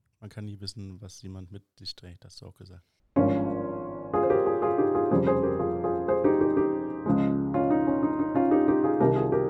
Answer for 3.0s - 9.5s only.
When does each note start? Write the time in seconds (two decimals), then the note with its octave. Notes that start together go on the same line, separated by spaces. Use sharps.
3.16 G#1 G2 F3 G#3 C#4 F4
4.13 F4 G#4
4.23 C5
4.30 G4 A#4
4.46 F4 G#4
4.62 F4 G#4
4.78 D#4 G4
4.95 F4 G#4
5.11 F1 F2 C#3 G3 G#4 C5
5.27 G#4 C5
5.43 G4 A#4
5.59 F4 G#4
5.84 F4 G#4
6.08 G#4 C5
6.24 D#4 G4
6.41 D#4 G4
6.57 D#4 G4
7.06 C#2 C#3 F3 G#3
7.54 C#4 F4
7.70 D#4
7.87 C#4
8.03 D#4
8.19 D#4
8.35 C#4 F4
8.51 D#4 G4
8.68 D#4 G4
8.84 F4 G#4
9.00 C2 C3 D#3 G4 A#4
9.16 F4 G#4
9.32 G4 A#4